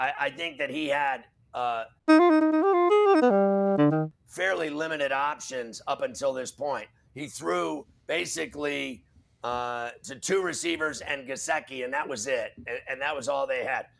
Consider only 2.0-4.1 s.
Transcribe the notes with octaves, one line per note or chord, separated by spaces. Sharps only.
D#4
F4
D#4
D#4
D#4
G4
F4
G#4
G4
D#4
B3
G3
D3
D#3